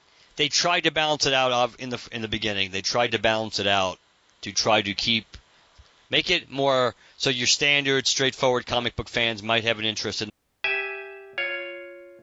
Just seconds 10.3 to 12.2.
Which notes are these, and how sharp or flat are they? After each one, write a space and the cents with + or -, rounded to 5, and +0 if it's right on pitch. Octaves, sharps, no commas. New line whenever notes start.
G4 +0 E5 +0 G#5 +0
F4 +0 C#5 +0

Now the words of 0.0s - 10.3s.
They tried to balance it out of in the in the beginning. They tried to balance it out to try to keep make it more so your standard straightforward comic book fans might have an interest in